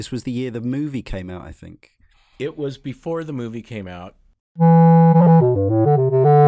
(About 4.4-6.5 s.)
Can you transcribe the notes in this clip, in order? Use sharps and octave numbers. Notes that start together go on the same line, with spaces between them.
E3
E3
F3
E3
B2
G2
A2
D3
C3
C3
D3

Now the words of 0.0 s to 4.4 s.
This was the year the movie came out, I think. It was before the movie came out.